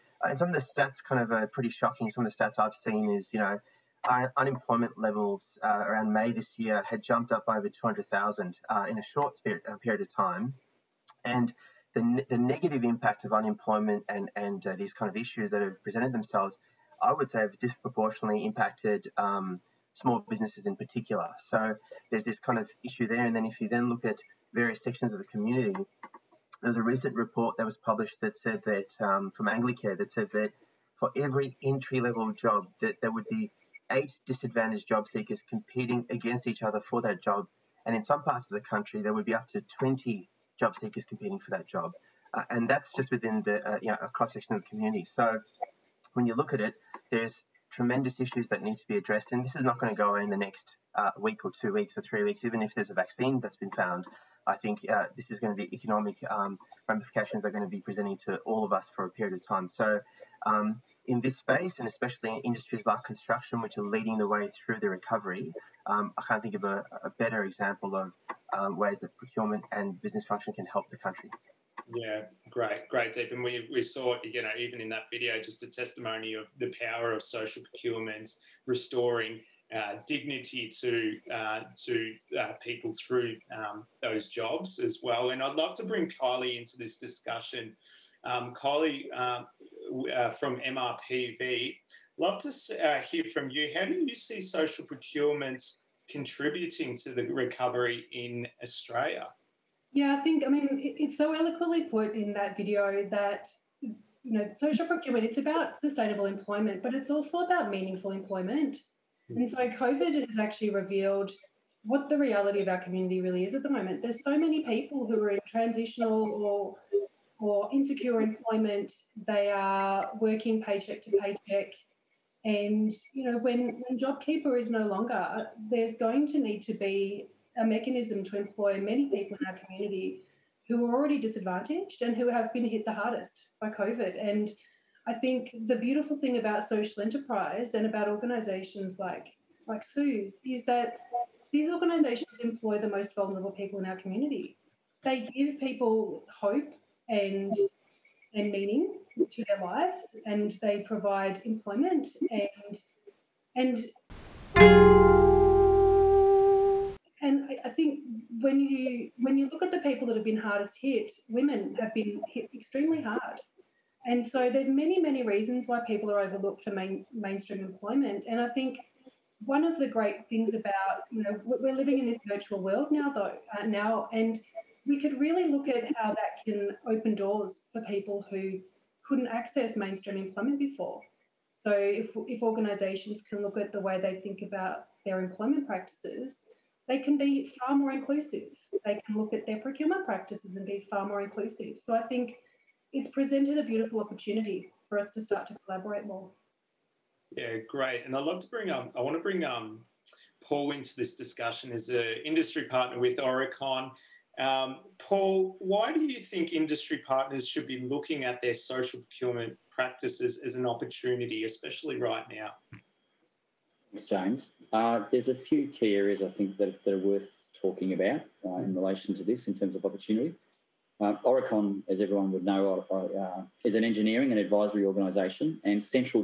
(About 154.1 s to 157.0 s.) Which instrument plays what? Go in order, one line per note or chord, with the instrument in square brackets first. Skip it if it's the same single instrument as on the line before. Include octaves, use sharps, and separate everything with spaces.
[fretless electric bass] E1 F#3 [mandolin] F4 G#4 [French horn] G4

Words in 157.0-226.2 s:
and I think when you when you look at the people that have been hardest hit, women have been hit extremely hard, And so there's many, many reasons why people are overlooked for main, mainstream employment. And I think one of the great things about, you know, we're living in this virtual world now, though, uh, now, and we could really look at how that can open doors for people who couldn't access mainstream employment before. So if, if organisations can look at the way they think about their employment practices, they can be far more inclusive. They can look at their procurement practices and be far more inclusive. So I think it's presented a beautiful opportunity for us to start to collaborate more. Yeah, great. And I'd love to bring um, I want to bring um, Paul into this discussion as an industry partner with Aurecon. Um, Paul, why do you think industry partners should be looking at their social procurement practices as an opportunity, especially right now? Thanks, James. Uh, there's a few key areas I think that, that are worth talking about uh, in relation to this in terms of opportunity. Uh, Aurecon, as everyone would know, uh, is an engineering and advisory organisation, and central